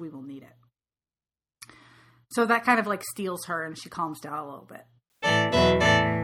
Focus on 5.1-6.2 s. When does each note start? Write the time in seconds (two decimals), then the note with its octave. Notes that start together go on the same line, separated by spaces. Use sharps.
5.23 A2 E3 A4 D5
5.52 E2 B2 F#3 B4 E5
5.81 A2 E3 A4 D5